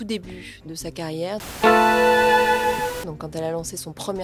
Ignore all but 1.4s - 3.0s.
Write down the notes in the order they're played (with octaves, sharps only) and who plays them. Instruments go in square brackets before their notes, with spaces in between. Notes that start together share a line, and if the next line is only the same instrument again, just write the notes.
[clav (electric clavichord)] A3 F4 A4 [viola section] B4 [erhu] A5